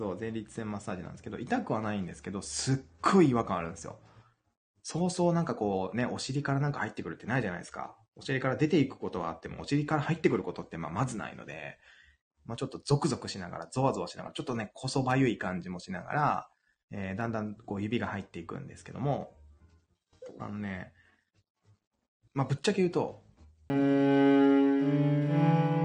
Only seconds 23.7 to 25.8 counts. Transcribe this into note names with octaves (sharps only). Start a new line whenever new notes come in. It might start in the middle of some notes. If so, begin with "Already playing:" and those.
Already playing: C#3
D3
D3 E3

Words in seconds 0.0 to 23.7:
そう、前立腺マッサージなんですけど、痛くはないんですけど、すっごい違和感あるんですよ。そうそうなんかこうね、お尻からなんか入ってくるってないじゃないですか。お尻から出ていくことはあっても、お尻から入ってくることってまあまずないので、まあちょっとゾクゾクしながら、ゾワゾワしながら、ちょっとね、こそばゆい感じもしながら、えー、だんだんこう指が入っていくんですけども、あのね、まあぶっちゃけ言うと、